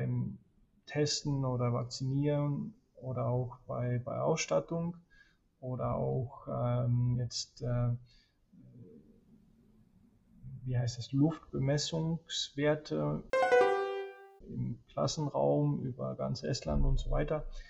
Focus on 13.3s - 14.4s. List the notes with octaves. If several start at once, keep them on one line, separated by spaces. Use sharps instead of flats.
C5
F#5
B4
G4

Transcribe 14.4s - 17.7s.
im Klassenraum über ganz Estland und so weiter.